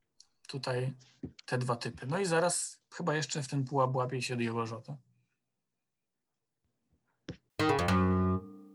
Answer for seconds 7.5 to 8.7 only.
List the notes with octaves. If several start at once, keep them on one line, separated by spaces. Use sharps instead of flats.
D#3
C#3
F2
F#2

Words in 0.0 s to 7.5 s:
tutaj te dwa typy. No i zaraz chyba jeszcze w ten pułap łapie się Diogo Jota.